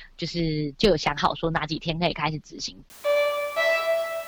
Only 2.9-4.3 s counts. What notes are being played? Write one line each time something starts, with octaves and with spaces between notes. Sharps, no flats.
D5
E5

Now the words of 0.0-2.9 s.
就是就有想好说哪几天可以开始执行。